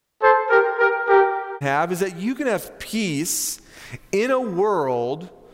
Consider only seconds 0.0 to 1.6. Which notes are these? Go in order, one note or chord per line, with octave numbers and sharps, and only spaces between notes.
A4 C5
G4 A#4
G4 A#4
G4 A#4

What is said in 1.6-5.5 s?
have is that you can have peace in a world